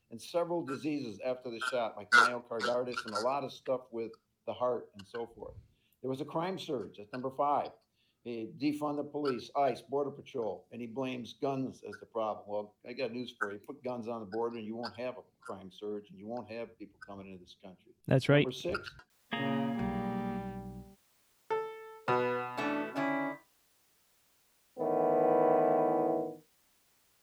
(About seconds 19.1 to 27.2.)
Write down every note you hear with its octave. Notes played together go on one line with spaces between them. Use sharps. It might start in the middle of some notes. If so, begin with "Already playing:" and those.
A#2 C#3 A#3 G#4 A#5
B1 G3
A4
B2 B3 B4
E3 A3 C#4 D4
D3 D#3 C#4 E4
A2 D#3 E3 B3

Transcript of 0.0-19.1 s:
in several diseases after the shot, like myocarditis and a lot of stuff with the heart and so forth. There was a crime surge. That's number five. He defund the police, ICE, Border Patrol, and he blames guns as the problem. Well, I got news for you. Put guns on the border, and you won't have a crime surge, and you won't have people coming into this country. That's right. Number six,